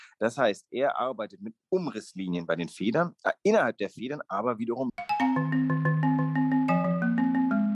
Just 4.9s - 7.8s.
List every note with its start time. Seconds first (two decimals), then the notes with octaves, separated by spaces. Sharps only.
4.98 F5
5.09 G#5
5.20 C4 F5 A#5
5.36 D#3
5.52 C4
5.70 D#3
5.85 D#3
6.03 C4
6.19 D#3
6.35 C4
6.52 C4
6.68 F3 D#5 G#5
6.85 F3
7.02 A#3
7.18 C4
7.35 C4
7.51 G#3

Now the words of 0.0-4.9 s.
Das heißt, er arbeitet mit Umrisslinien bei den Federn, äh, innerhalb der Federn, aber wiederum